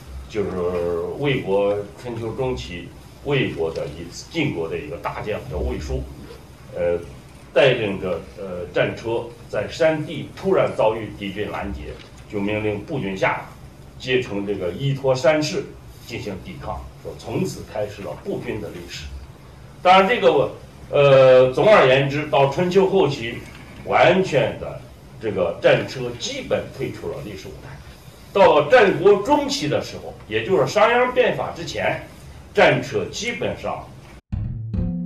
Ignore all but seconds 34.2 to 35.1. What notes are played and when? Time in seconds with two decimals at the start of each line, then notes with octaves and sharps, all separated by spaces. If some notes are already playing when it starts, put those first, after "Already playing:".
34.32 G#2
34.44 A2
34.74 F3 B3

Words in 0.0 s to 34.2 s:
就是魏国春秋中期，魏国的一晋国的一个大将叫魏书，呃，带领着呃战车在山地突然遭遇敌军拦截，就命令步军下马，结成这个依托山势进行抵抗，说从此开始了步军的历史。当然，这个我呃，总而言之，到春秋后期。完全的这个战车基本退出了历史舞台。到战国中期的时候，也就是商鞅变法之前，战车基本上